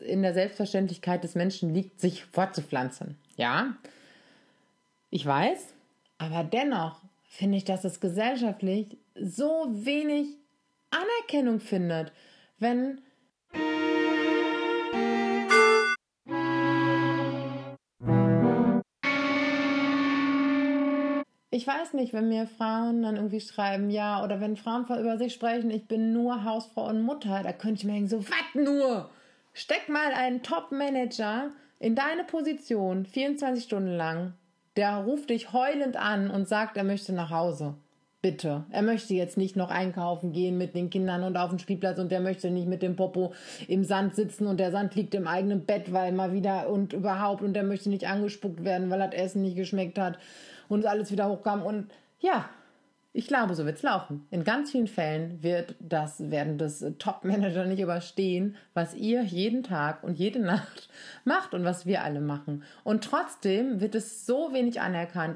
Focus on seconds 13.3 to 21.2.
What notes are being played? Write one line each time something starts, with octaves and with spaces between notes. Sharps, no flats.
D#4 F4 A#4
A#3 G4
A4 D6 F#6 C7
C3 C#4 E4
B2 E3 G3
G3 A#3 B3
C#4 D4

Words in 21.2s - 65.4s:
ich weiß nicht, wenn mir Frauen dann irgendwie schreiben, ja, oder wenn Frauen über sich sprechen, ich bin nur Hausfrau und Mutter, da könnte ich mir denken, so, was nur? Steck mal einen Top-Manager in deine Position 24 Stunden lang. Der ruft dich heulend an und sagt, er möchte nach Hause. Bitte. Er möchte jetzt nicht noch einkaufen gehen mit den Kindern und auf den Spielplatz und der möchte nicht mit dem Popo im Sand sitzen und der Sand liegt im eigenen Bett, weil mal wieder und überhaupt und der möchte nicht angespuckt werden, weil das Essen nicht geschmeckt hat und alles wieder hochkam. Und ja, ich glaube, so wird es laufen. In ganz vielen Fällen wird das, werden das Top-Manager nicht überstehen, was ihr jeden Tag und jede Nacht macht und was wir alle machen. Und trotzdem wird es so wenig anerkannt.